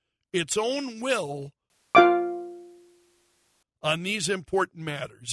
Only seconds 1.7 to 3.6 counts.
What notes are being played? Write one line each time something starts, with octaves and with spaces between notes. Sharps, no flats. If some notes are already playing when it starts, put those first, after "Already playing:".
F4 F5 D6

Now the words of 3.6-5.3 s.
on these important matters.